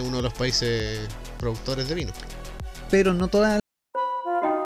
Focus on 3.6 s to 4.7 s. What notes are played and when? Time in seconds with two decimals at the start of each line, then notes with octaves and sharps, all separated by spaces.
3.95 C5 B5
4.24 F4
4.42 D#4 F#4 D#5 G5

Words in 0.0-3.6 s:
es uno de los países productores de vino. Pero no todas